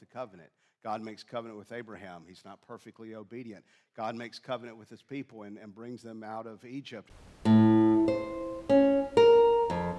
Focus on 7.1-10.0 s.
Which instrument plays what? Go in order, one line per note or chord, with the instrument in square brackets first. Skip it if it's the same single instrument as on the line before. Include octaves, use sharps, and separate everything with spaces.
[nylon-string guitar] A2
C5
C#4
A#4
F2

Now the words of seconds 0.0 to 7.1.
the covenant. God makes covenant with Abraham. He's not perfectly obedient. God makes covenant with his people and, and brings them out of Egypt,